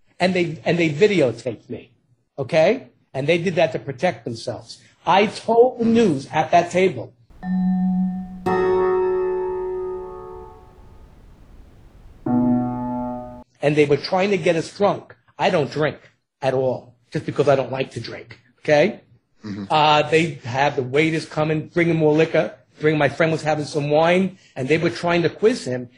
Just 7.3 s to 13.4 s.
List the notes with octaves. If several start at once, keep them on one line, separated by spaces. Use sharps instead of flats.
F#3
F#3 F#4 G#4 A4
B2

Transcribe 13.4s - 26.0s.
and they were trying to get us drunk. I don't drink at all, just because I don't like to drink, okay. Uh, they have the waiters come and bring him more liquor. Bring my friend was having some wine, and they were trying to quiz him.